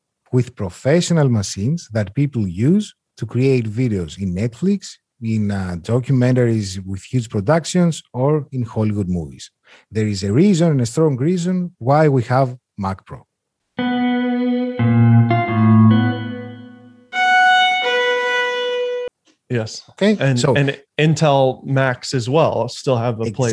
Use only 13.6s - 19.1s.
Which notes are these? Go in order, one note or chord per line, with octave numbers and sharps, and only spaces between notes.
B3
A#2
F4
A2
B3
F#5
B4